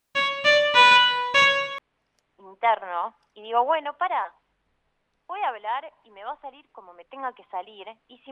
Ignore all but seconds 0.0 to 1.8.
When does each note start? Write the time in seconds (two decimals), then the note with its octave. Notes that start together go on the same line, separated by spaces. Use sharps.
0.15 C#5
0.45 D5
0.75 B4
1.34 C#5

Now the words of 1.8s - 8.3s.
interno y digo, bueno, para, voy a hablar y me va a salir como me tenga que salir, y si